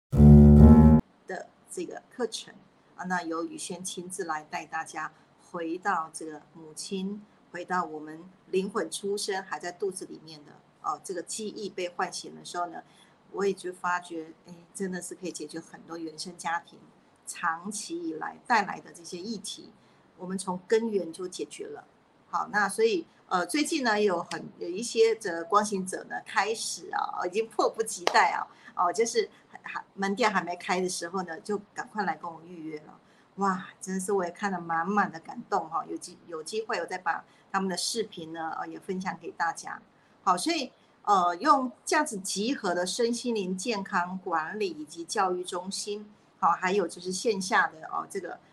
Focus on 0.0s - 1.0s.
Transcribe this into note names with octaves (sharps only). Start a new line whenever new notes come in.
D2
D#2